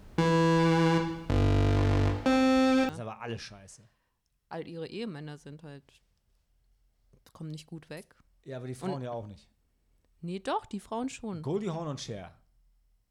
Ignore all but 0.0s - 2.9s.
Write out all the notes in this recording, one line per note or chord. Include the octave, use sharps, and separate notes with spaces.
E3
G1
C4